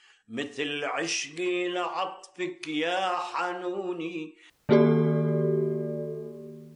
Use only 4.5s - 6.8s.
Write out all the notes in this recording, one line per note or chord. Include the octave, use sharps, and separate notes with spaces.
D#3 A#3 F#4 G4 A4 D5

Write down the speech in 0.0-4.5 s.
مثل عشقي لعطفك يا حنوني.